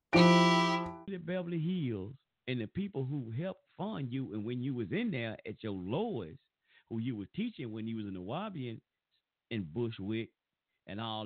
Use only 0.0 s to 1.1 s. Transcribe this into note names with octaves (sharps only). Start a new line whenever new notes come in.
F3 E4 G4 D7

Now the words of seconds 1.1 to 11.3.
to Beverly Hills, and the people who helped fund you and when you was in there at your lowest, who you was teaching when you was in the Wabi and Bushwick and all